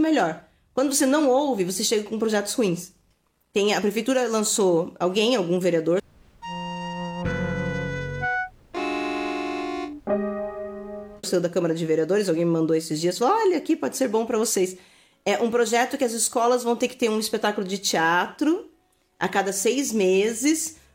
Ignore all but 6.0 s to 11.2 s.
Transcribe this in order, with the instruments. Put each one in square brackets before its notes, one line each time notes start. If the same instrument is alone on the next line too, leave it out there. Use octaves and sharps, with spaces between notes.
[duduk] F3 [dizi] A#5
[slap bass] F#1 F#2 [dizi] B4
[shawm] F#5
[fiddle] G#3 E6 [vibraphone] D4 [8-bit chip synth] F4 F#4
[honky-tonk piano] G#3 G4 D#5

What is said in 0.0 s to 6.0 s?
melhor. Quando você não ouve, você chega com projetos ruins. Tem, a prefeitura lançou alguém, algum vereador,